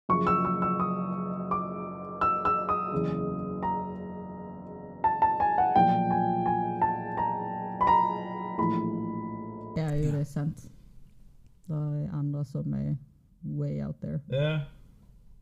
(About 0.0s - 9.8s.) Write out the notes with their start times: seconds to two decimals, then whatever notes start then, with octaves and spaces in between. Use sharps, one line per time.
0.09 F#1 F#2 C#3 F3 C#6
0.27 E6
0.45 E6
0.62 E6
0.80 D#6
1.51 D6
2.21 E6
2.45 E6
2.69 D#6
2.92 F#1 E2 C#3 E3
3.63 A#5
5.04 A5
5.22 A5
5.40 G#5
5.58 F#5
5.76 B1 A#2 F3 G5
6.11 G#5
6.46 G#5
6.82 A5
7.17 A#5
7.81 B5
7.87 A#5
8.58 A#1 A2 E3 B5